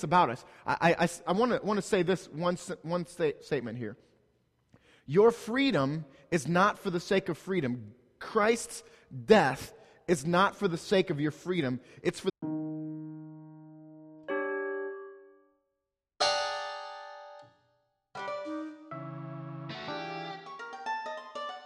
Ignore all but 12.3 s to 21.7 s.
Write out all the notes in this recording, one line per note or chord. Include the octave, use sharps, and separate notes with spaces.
D#3
D4 G4 C#5
G#4 D5 F#5 G5 A5 A#5
G3 D4 G4
D5
D#4
C#3 E3 E5
A3 F#4
E3 D4 F4 G4 G#4
C#6
A#4
G5
A5
D#5
C6
D5
F#5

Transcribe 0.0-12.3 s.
about us. I, I, I want to say this one, one sta- statement here. Your freedom is not for the sake of freedom. Christ's death is not for the sake of your freedom, it's for